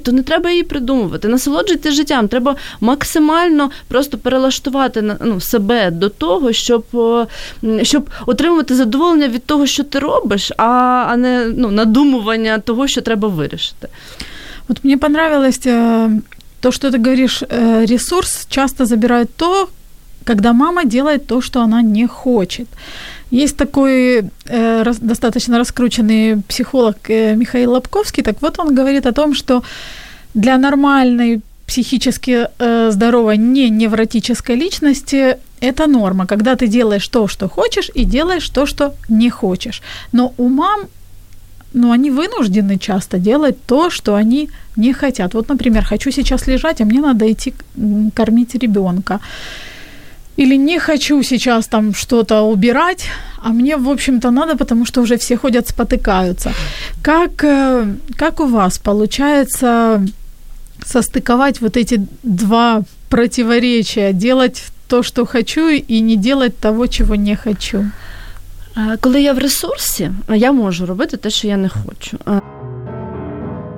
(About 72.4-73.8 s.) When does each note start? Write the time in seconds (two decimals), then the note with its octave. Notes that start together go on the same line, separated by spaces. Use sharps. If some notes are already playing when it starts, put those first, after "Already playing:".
Already playing: C#2 G#3
72.58 B2
72.86 E1 F#3 A3
73.00 F#3 A3
73.13 D2 D3 G#3
73.27 F#3 A3
73.41 A1 G#3 B3